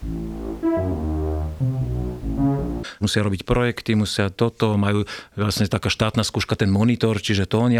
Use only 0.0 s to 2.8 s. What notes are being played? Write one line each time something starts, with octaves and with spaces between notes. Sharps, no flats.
A1
E4
F#2
D#2
C3
B1
A1
C#3
A#1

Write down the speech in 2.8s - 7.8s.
musia robiť projekty, musia toto, majú vlastne taká štátna skúška, ten monitor, čiže to oni